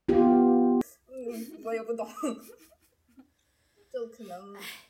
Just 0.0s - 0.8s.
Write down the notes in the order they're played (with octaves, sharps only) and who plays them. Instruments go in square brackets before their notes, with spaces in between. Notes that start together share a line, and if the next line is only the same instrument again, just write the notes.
[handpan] B3 F4 G4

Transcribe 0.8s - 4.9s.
嗯，我也不懂，就可能